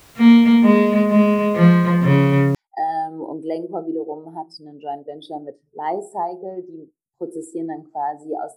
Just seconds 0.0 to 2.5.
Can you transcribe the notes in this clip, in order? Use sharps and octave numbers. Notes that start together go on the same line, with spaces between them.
A#3
G#3
G#3
F3
C#3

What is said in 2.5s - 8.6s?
Ähm, und Glencore wiederum hat einen Joint Venture mit Lycycle, die prozessieren dann quasi aus